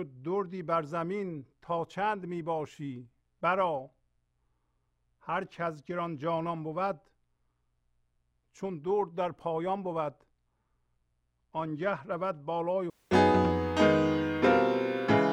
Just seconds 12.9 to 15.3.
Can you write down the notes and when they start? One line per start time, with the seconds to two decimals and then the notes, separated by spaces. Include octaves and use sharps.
13.11 F#2 F#3 B3 D#4 G#4
13.34 F#2
13.44 F2
13.77 D#3 G#3 B3 D#4
14.42 B2 G3 C4 F4 A#4
15.08 A2 C#3 E3 G#3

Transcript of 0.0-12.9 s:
دردی بر زمین تا چند می باشی؟ برا. هر کس گران جانان بود چون درد در پایان بود آنگه رود بالای